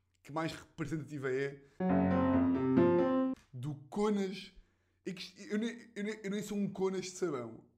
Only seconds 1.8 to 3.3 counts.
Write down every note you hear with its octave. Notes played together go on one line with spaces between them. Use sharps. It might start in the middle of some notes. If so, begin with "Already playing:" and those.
Already playing: F#3
F#1
C4
F2
C3
F3
C4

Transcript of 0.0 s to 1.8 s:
que mais representativa é